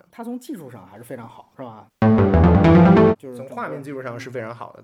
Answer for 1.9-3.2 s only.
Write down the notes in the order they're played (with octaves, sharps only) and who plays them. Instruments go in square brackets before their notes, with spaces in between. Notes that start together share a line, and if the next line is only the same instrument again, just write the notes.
[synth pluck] A2
G2
E2
F2
G2
E3
F3
G3
A3